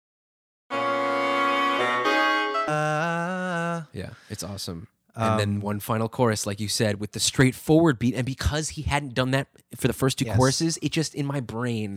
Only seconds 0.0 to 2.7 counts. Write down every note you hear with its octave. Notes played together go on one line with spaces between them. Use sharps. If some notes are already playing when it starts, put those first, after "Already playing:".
A#2 B3 C#4
B2
C#4 D#4 G#4
E5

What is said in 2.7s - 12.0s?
Ah. Yeah, it's awesome. And then one final chorus, like you said, with the straightforward beat. And because he hadn't done that for the first two Yes. choruses, it just in my brain.